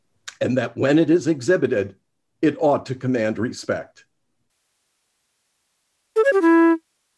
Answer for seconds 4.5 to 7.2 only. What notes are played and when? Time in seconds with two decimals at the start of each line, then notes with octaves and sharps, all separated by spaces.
6.16 A4
6.25 C#5
6.33 G4
6.42 E4